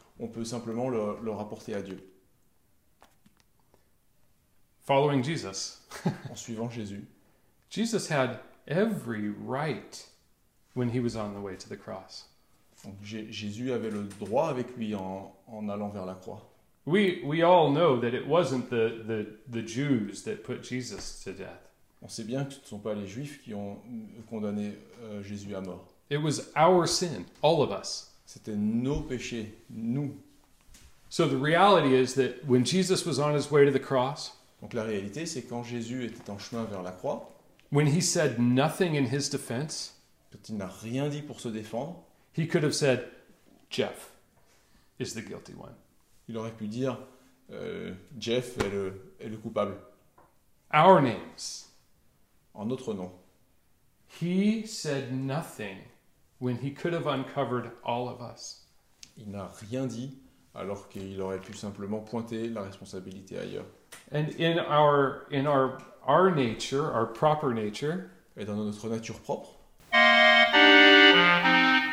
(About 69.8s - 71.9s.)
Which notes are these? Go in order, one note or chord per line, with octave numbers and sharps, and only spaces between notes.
A#3 D#5 F#5 C6
D4 D#4 G4 D5 F#5
F3
C4 D#4